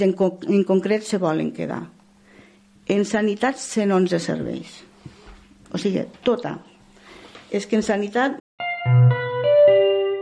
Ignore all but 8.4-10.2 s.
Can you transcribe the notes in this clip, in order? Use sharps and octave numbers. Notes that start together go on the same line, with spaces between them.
F5
B2
B4
D5
G4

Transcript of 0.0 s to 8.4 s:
en, en concret se volen quedar. En sanitat, 111 serveis. O sigui, tota, és que en sanitat